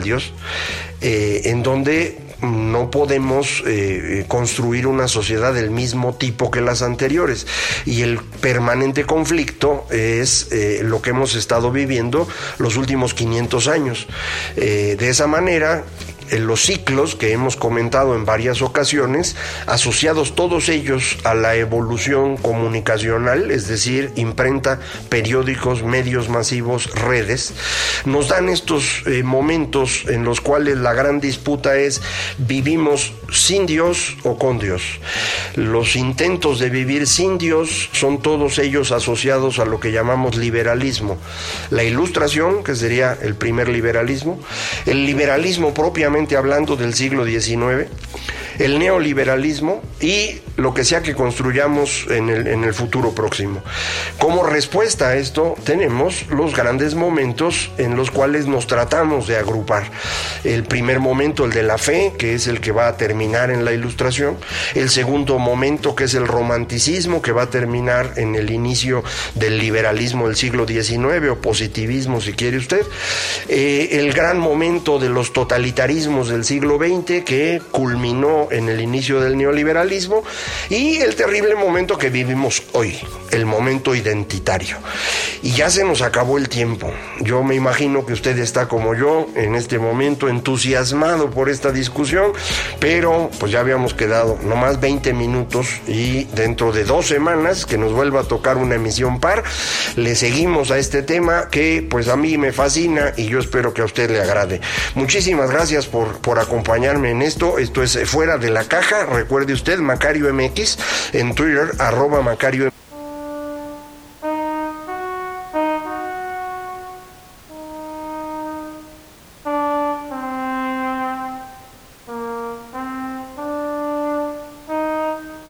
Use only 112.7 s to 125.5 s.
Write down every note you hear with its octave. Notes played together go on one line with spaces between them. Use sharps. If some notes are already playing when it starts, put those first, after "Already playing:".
D4
D#4
F#4
D#4
F#4
D#4
D4
C4
A#3
C4
D4
D#4